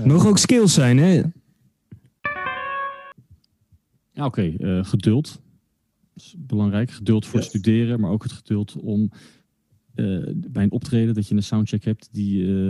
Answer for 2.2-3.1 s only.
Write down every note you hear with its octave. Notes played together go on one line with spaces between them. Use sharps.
D5
F#4
C5
C#5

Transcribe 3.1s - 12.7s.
Ja, oké. eh, geduld. Dat is belangrijk. Geduld voor het studeren, maar ook het geduld om eh, bij een optreden dat je een soundcheck hebt die,